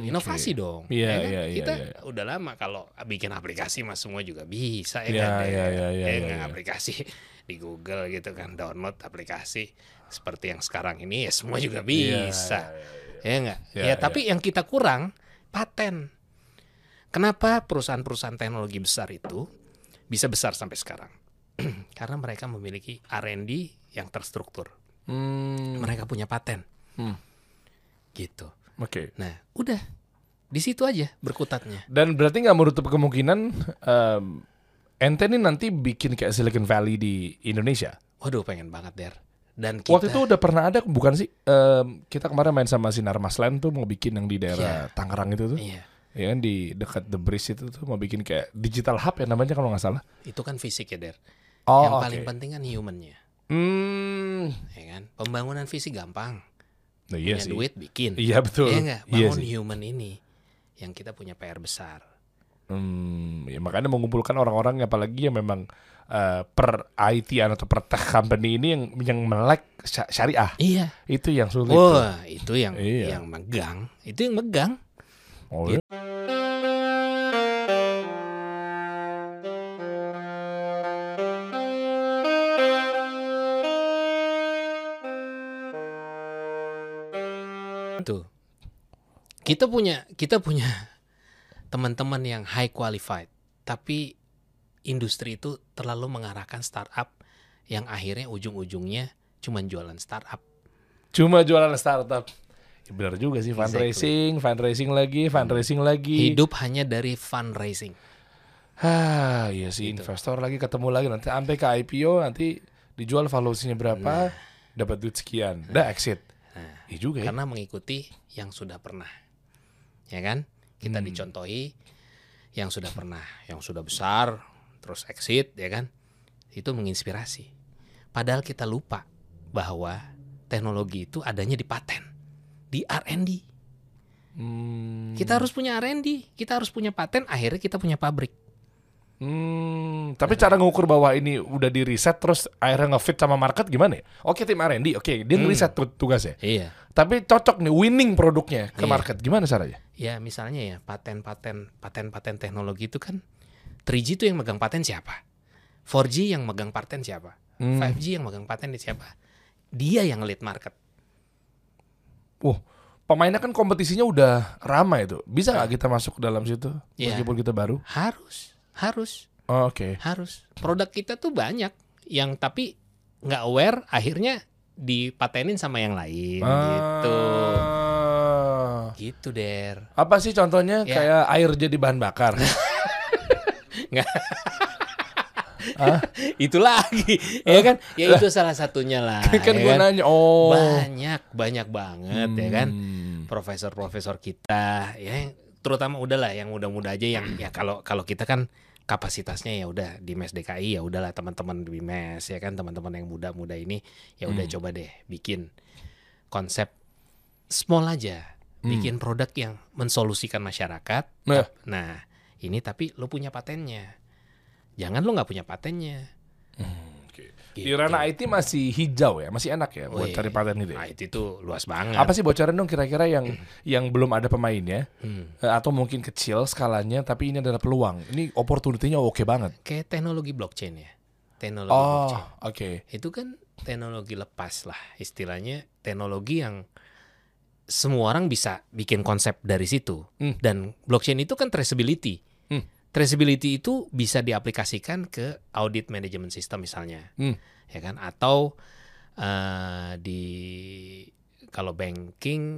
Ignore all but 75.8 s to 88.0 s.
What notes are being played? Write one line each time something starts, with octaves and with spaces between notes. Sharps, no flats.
G3
C4
C4
A#3
G3
F3
G3
F3
F3
F3
G3
C4
D#4
C4
C4
D#4
C4
D#3
G3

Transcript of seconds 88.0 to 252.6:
gitu. Kita punya kita punya teman-teman yang high qualified, tapi industri itu terlalu mengarahkan startup yang akhirnya ujung-ujungnya cuma jualan startup. Cuma jualan startup. Ya benar juga sih Exactly. fundraising, fundraising lagi, fundraising lagi. Hidup hanya dari fundraising. Ah, iya sih Gitu. investor lagi ketemu lagi nanti sampai ke IPO nanti dijual valuasinya berapa, dapat duit sekian, dah exit. Nah, Iya juga ya. karena mengikuti yang sudah pernah. Ya kan? Kita Hmm. dicontohi yang sudah pernah, yang sudah besar, terus exit, ya kan? Itu menginspirasi. Padahal kita lupa bahwa teknologi itu adanya di paten, di R&D. Hmm, Kita harus punya R&D, kita harus punya paten, akhirnya kita punya pabrik. Hmm, tapi cara ngukur bahwa ini udah di riset terus akhirnya ngefit sama market gimana ya? Oke tim R&D, oke dia Hmm. ngeriset tu- tugasnya. Iya. Tapi cocok nih winning produknya ke Iya. market gimana caranya? Ya misalnya ya paten-paten paten-paten teknologi itu kan 3G itu yang megang paten siapa? 4G yang megang paten siapa? Hmm. 5G yang megang paten siapa? Dia yang lead market. Wah, pemainnya kan kompetisinya udah ramai tuh. Bisa nggak kita masuk dalam situ Iya. meskipun kita baru? Harus, harus, Oh, Oke. harus. Produk kita tuh banyak yang tapi nggak aware akhirnya dipatenin sama yang lain gitu. Ah. Gitu, Der. Apa sih contohnya Ya. kayak air jadi bahan bakar? itu lagi, ya kan? Ya itu salah satunya lah. kan ya gue nanya, oh. Banyak, banyak banget ya kan. Hmm. Profesor-profesor kita ya terutama udahlah yang muda-muda aja yang ya kalau kalau kita kan kapasitasnya ya udah di mes DKI ya udahlah teman-teman di mes ya kan teman-teman yang muda-muda ini ya udah coba deh bikin konsep small aja bikin produk yang mensolusikan masyarakat. Nah. nah ini tapi lo punya patennya. Jangan lo nggak punya patennya Di ranah IT masih hijau ya, masih enak ya buat Wih, cari paten itu. nah, ya? itu tuh luas banget Apa sih bocoran dong kira-kira yang yang belum ada pemainnya Hmm. eh, atau mungkin kecil skalanya tapi ini adalah peluang. Ini opportunity-nya oke banget. kayak teknologi blockchain ya teknologi Oh, blockchain oke. itu kan teknologi lepas lah istilahnya teknologi yang semua orang bisa bikin konsep dari situ Hmm. dan blockchain itu kan traceability Hmm. Traceability itu bisa diaplikasikan ke audit management system misalnya Hmm. ya kan atau eh, di kalau banking